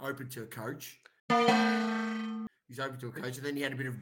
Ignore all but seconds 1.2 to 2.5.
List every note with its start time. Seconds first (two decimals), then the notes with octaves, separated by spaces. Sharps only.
1.30 A#3
1.48 A3